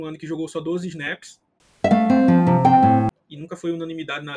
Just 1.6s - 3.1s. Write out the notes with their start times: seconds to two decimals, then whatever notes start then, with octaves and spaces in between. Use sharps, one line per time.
1.84 E5
1.91 A3 F5
2.10 C4
2.28 F3
2.47 C3
2.65 C4 G5
2.82 A2